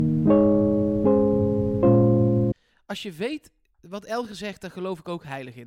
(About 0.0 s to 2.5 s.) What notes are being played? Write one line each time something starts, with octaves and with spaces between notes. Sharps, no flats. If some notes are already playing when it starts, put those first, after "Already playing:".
Already playing: D#3 A#3 D#4
G#3 D#4 G#4 C#5
G#3 C#4 G#4 C5
A#2 G#3 C#4 F4 C5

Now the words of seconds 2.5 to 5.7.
Als je weet wat Elger zegt, daar geloof ik ook heilig in.